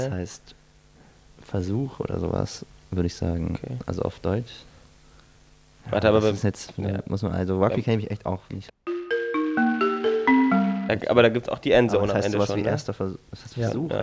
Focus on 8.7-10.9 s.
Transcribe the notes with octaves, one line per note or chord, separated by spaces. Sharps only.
F4
A#4
D#4
A#3
G4
A4
C4
G3